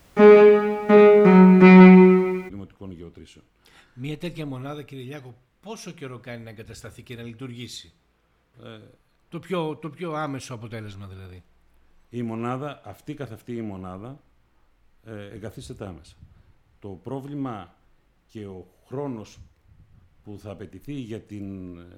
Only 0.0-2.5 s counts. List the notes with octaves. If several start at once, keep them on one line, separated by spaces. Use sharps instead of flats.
G#3
G#3
F#3
F#3